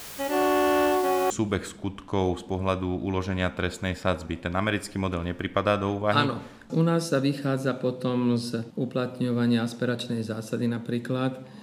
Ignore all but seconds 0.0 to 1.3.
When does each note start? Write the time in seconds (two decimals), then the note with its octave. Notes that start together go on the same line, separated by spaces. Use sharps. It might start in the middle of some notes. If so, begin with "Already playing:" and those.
0.19 C#4
0.29 D4 F#4
1.03 C#4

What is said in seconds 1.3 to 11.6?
súbeh skutkov z pohľadu uloženia trestnej sadzby? Ten americký model nepripadá do úvahy? Áno. U nás sa vychádza potom z uplatňovania aspiračnej zásady napríklad